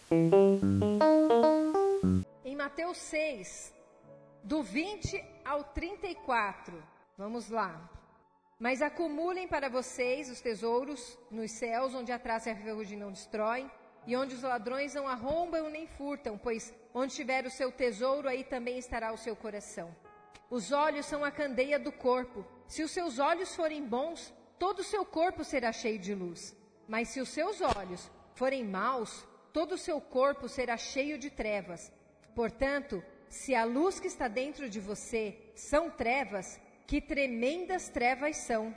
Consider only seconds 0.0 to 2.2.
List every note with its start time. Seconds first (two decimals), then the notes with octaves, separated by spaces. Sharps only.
0.11 E3
0.32 G3
0.62 G2
0.82 G#3
1.01 D#4
1.30 A#3
1.43 D#4
1.74 G4
2.03 F#2